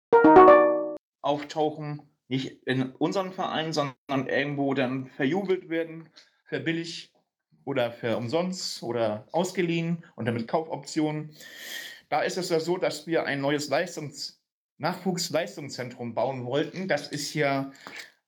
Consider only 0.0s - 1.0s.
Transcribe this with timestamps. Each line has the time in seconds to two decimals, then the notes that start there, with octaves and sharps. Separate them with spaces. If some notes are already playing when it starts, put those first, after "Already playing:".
0.13 A#4
0.24 D#4
0.36 F#4
0.48 D5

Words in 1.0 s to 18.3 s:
auftauchen, nicht in unserem Verein, sondern irgendwo dann verjubelt werden, für billig oder für umsonst oder ausgeliehen und dann mit Kaufoptionen. Da ist es ja so, dass wir ein neues Leistungs Nachwuchsleistungszentrum bauen wollten. Das ist ja